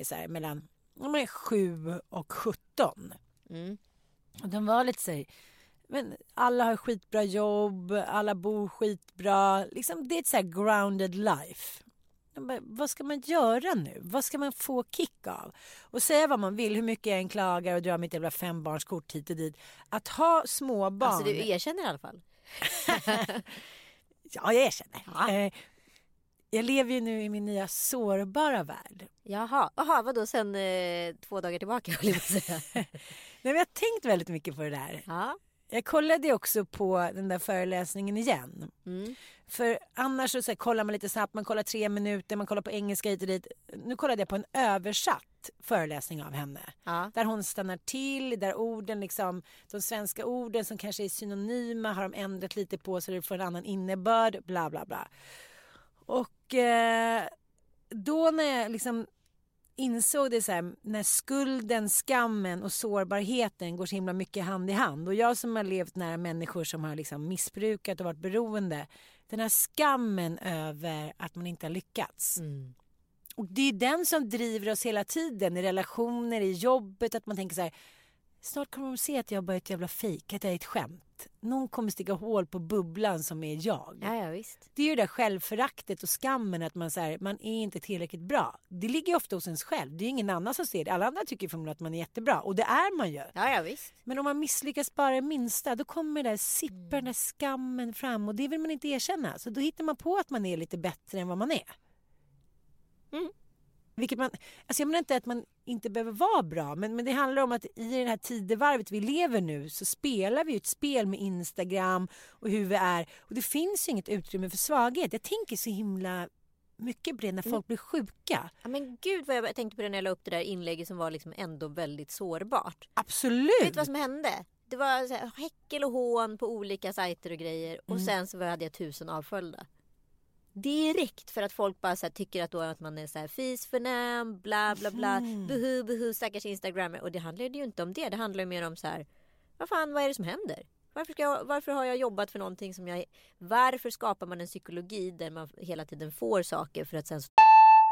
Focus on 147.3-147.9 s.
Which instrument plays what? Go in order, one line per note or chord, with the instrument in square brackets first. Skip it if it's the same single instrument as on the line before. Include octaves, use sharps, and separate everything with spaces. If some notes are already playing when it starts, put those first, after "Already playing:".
[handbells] A5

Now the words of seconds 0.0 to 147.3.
så här mellan de är 7 och 17. Mm. Och de var lite så här, men alla har skitbra jobb, alla bor skitbra. Liksom, det är ett så här grounded life. Vad ska man göra nu? Vad ska man få kick av? Och säga vad man vill, hur mycket jag än klagar och drar mitt jävla fembarnskort hit och dit. Att ha små barn. Alltså du erkänner i alla fall. Ja, jag erkänner. Ja. Eh, jag lever ju nu i min nya sårbara värld. Jaha, Jaha vadå sen eh, två dagar tillbaka jag säga. Nej, men jag har tänkt väldigt mycket på det där. Ja. Jag kollade också på den där föreläsningen igen. Mm. För annars så, så här, kollar man lite snabbt, man kollar tre minuter, man kollar på engelska hit och dit. Nu kollade jag på en översatt föreläsning av henne. Ja. Där hon stannar till, där orden liksom, de svenska orden som kanske är synonyma har de ändrat lite på så det får en annan innebörd, bla bla bla. Och eh, då när jag liksom insåg det så här, när skulden, skammen och sårbarheten går så himla mycket hand i hand. Och jag som har levt nära människor som har liksom missbrukat och varit beroende. Den här skammen över att man inte har lyckats. Mm. Och det är den som driver oss hela tiden i relationer, i jobbet. Att man tänker så här, snart kommer de se att jag bara är ett jävla fejk, att jag är ett skämt. Någon kommer sticka hål på bubblan som är jag. ja, ja visst. Det är ju det där självföraktet och skammen att man, så här, man är inte tillräckligt bra. Det ligger ofta hos ens själv. Det är ingen annan som ser det. Alla andra tycker förmodligen att man är jättebra och det är man ju. Ja, ja visst. Men om man misslyckas bara det minsta då kommer det där sippa den där skammen fram och det vill man inte erkänna. Så då hittar man på att man är lite bättre än vad man är. Mm. Vilket man, alltså jag menar inte att man inte behöver vara bra men, men det handlar om att i det här tidevarvet vi lever nu så spelar vi ett spel med Instagram och hur vi är och det finns ju inget utrymme för svaghet. Jag tänker så himla mycket på det när folk blir sjuka. Ja, men gud vad jag tänkte på det när jag la upp det där inlägget som var liksom ändå väldigt sårbart. Absolut! Vet du vad som hände? Det var så här, häckel och hån på olika sajter och grejer och sen så hade jag tusen avföljda. Direkt för att folk bara så tycker att, då att man är så här fisförnäm, bla bla bla, buhu buhu stackars instagrammer. Och det handlade ju inte om det, det handlar ju mer om så här, vad fan vad är det som händer? Varför, ska jag, varför har jag jobbat för någonting som jag... Varför skapar man en psykologi där man hela tiden får saker för att sen så